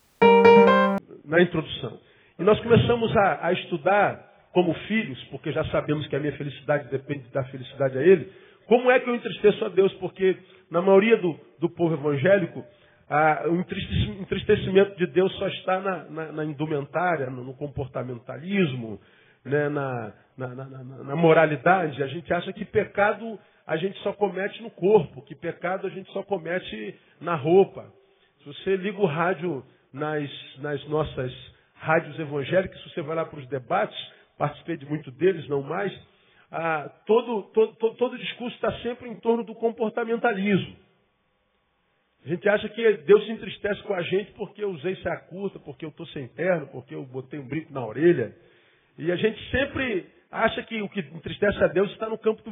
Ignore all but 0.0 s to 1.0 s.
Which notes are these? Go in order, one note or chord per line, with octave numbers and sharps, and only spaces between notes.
G3 A#4
A#4
G3
C5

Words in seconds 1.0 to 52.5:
na introdução. E nós começamos a, a estudar como filhos, porque já sabemos que a minha felicidade depende da felicidade a Ele, como é que eu entristeço a Deus? Porque na maioria do, do povo evangélico, o entristecimento de Deus só está na, na, na indumentária, no, no comportamentalismo, né, na, na, moralidade. A gente acha que pecado a gente só comete no corpo, que pecado a gente só comete na roupa. Se você liga o rádio nas, nas nossas rádios evangélicas, se você vai lá para os debates, participei de muito deles, não mais, ah, todo, todo, todo, todo discurso está sempre em torno do comportamentalismo. A gente acha que Deus se entristece com a gente porque eu usei saia curta, porque eu estou sem terno, porque eu botei um brinco na orelha. E a gente sempre acha que o que entristece a Deus está no campo do